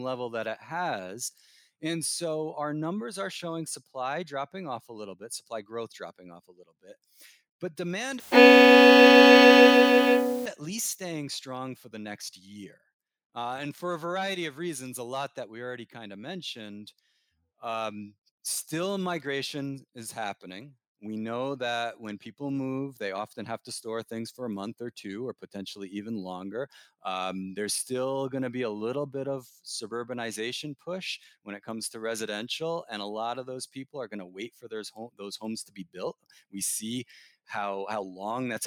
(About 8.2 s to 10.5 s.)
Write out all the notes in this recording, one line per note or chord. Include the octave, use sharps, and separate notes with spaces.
B3 C#4